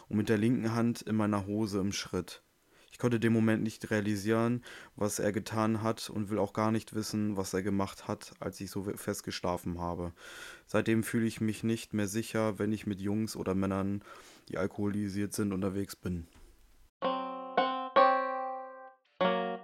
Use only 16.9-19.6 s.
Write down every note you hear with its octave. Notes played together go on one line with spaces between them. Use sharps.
F#3 C4
C4 F#5
C4 G4 C#5
F#3 A#3